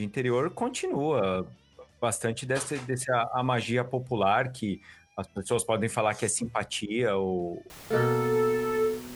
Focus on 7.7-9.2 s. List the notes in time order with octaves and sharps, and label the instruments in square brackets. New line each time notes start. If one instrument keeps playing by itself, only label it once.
[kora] B2 A#3 [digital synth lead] A4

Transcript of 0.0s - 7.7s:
Interior continua bastante dessa, dessa a magia popular que as pessoas podem falar que é simpatia ou.